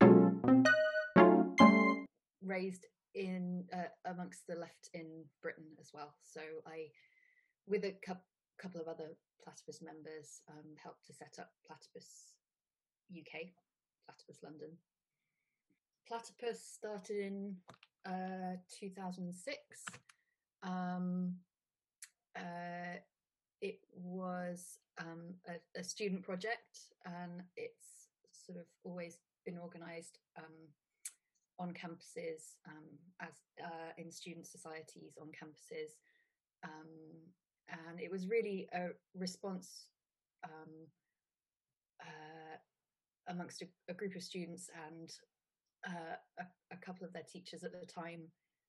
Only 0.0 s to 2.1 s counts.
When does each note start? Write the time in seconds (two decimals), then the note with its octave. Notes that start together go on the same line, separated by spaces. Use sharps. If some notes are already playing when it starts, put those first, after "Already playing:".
0.01 B2 F#3 G#3 C#4 F4 A4
0.44 B2 C4
0.65 D#5 F#6
1.16 F#3 A3 C#4 D#4 F4
1.58 G3 A3 C#4 C6 C7